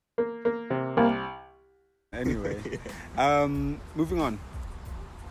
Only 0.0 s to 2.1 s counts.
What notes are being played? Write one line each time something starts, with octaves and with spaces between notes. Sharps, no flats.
A#3
A#3
C3
C2 A#3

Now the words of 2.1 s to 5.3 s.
Anyway, um, moving on.